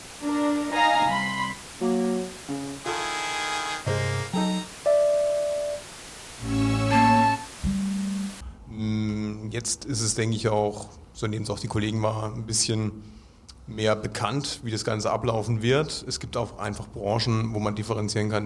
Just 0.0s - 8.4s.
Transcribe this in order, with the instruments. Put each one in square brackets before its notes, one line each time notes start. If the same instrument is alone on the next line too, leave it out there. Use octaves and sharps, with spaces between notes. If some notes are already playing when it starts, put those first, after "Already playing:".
[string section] D4 A#4
D#4 D#5 F5 G#5 A#5
C2 B5 C6
[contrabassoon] F#3 [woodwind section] A#3
[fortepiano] C#3
[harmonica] D#3 E4 G#4 [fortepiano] F4 A4
[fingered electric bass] G2 C3 [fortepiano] G#3 C5 D#5 [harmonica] A#3
[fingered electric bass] F#3 [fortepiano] D#4 A4 G5 [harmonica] A#5
[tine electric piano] D5 E5
[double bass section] A1 [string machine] C#4 C#6 E6
[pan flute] A#3 [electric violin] A5
[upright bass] G3 A3